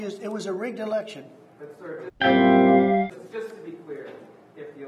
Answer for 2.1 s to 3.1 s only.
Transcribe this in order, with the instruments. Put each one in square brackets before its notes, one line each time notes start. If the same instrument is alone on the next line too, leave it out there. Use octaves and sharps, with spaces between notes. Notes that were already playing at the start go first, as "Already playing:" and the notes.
[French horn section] F#2 A#2 C4 [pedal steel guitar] G3 E5 G5 [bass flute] G4 [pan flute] F5